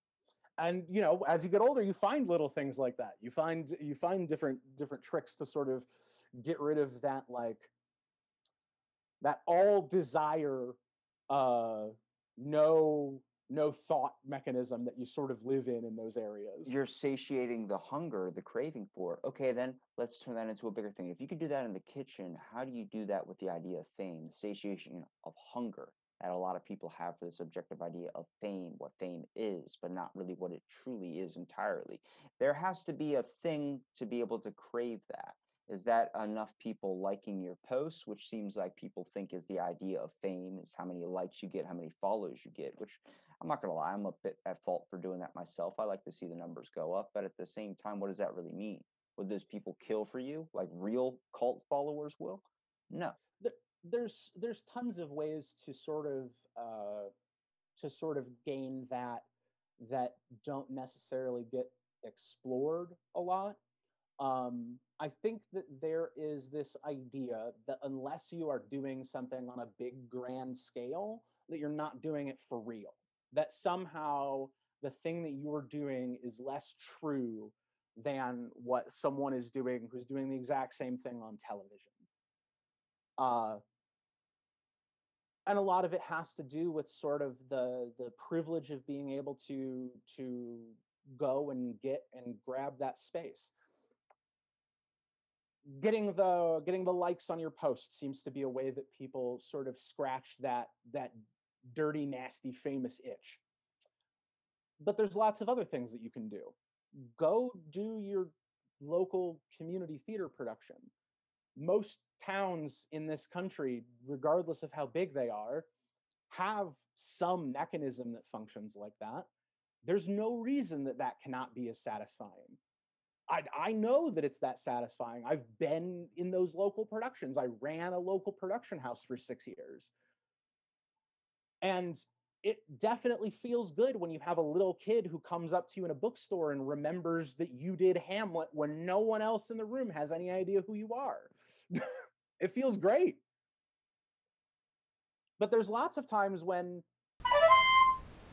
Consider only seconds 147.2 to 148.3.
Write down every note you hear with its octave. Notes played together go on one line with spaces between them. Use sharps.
B5
D5
E5
C6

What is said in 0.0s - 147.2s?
and you know as you get older you find little things like that you find you find different different tricks to sort of get rid of that like that all desire uh no no thought mechanism that you sort of live in in those areas You're satiating the hunger, the craving for. Okay, then let's turn that into a bigger thing. If you could do that in the kitchen, how do you do that with the idea of fame, the satiation of hunger that a lot of people have for the subjective idea of fame, what fame is, but not really what it truly is entirely? There has to be a thing to be able to crave that. Is that enough people liking your posts, which seems like people think is the idea of fame, is how many likes you get, how many follows you get, which I'm not gonna lie, I'm a bit at fault for doing that myself. I like to see the numbers go up, but at the same time, what does that really mean? Would those people kill for you like real cult followers will? No. there's there's tons of ways to sort of uh, to sort of gain that that don't necessarily get explored a lot. Um, I think that there is this idea that unless you are doing something on a big grand scale, that you're not doing it for real. That somehow the thing that you're doing is less true than what someone is doing who's doing the exact same thing on television. Uh, and a lot of it has to do with sort of the the privilege of being able to to go and get and grab that space getting the getting the likes on your post seems to be a way that people sort of scratch that that dirty nasty famous itch. But there's lots of other things that you can do. Go do your local community theater production. Most towns in this country regardless of how big they are have some mechanism that functions like that. There's no reason that that cannot be as satisfying I, I know that it's that satisfying. I've been in those local productions. I ran a local production house for six years. And it definitely feels good when you have a little kid who comes up to you in a bookstore and remembers that you did Hamlet when no one else in the room has any idea who you are. it feels great. But there's lots of times when